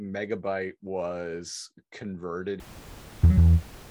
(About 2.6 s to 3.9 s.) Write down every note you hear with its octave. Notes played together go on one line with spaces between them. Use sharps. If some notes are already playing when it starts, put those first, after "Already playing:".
E2
F#3
E2